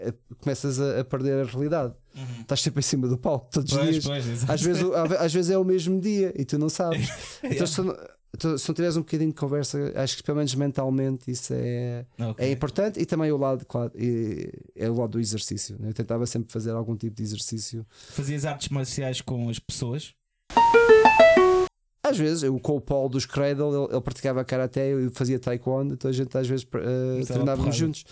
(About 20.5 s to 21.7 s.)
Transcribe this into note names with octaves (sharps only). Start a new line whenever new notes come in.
A#5
A#4
A4
A5
E5
F#4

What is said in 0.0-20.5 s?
começas a, a perder a realidade. Uhum. Estás sempre em cima do palco todos os Pois, dias. pois. Às vezes, às vezes é o mesmo dia e tu não sabes. Então, tu- se não tiveres um bocadinho de conversa, acho que pelo menos mentalmente isso é, Ok. é importante. E também o lado, claro, e- é o lado do exercício. né? Eu tentava sempre fazer algum tipo de exercício. Fazias artes marciais com as pessoas?